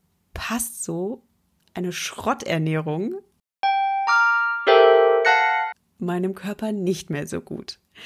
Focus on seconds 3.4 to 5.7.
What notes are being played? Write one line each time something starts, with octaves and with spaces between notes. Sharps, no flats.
G5
A#5 D6 F6
G4 A4 A#4 C5 E5 G5
F5 F#5 A5 F#6 A#6 C#7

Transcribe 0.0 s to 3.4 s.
passt so eine Schrotternährung